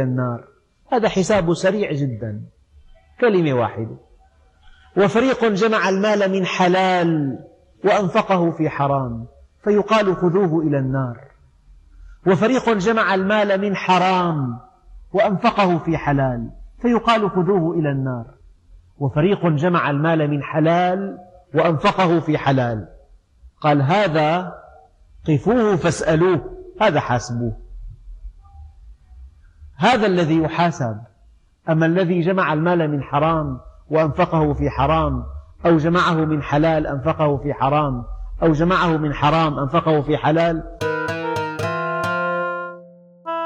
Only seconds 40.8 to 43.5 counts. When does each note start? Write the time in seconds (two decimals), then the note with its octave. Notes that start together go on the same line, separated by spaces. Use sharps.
40.81 D#3 B4
41.08 E3
41.23 A#4
41.36 D#3
41.59 D#3
41.63 E3 F4
42.04 F3
43.27 E4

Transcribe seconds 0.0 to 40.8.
النار. هذا حساب سريع جدا كلمة واحدة. وفريق جمع المال من حلال وأنفقه في حرام فيقال خذوه إلى النار. وفريق جمع المال من حرام وأنفقه في حلال فيقال خذوه إلى النار. وفريق جمع المال من حلال وأنفقه في حلال. قال هذا قفوه فاسألوه هذا حاسبوه. هذا الذي يحاسب أما الذي جمع المال من حرام وأنفقه في حرام أو جمعه من حلال أنفقه في حرام أو جمعه من حرام أنفقه في حلال